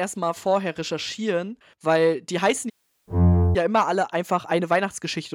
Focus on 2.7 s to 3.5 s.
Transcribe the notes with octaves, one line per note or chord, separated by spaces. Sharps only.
F2